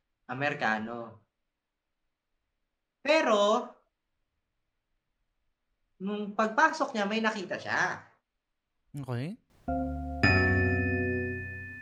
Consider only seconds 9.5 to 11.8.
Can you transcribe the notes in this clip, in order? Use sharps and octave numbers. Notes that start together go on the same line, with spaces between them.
D2 C4 F5
F#2 B2 A6 D#7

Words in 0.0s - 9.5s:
Amerikano. Pero, nung pagpasok niya, may nakita siya. Okay.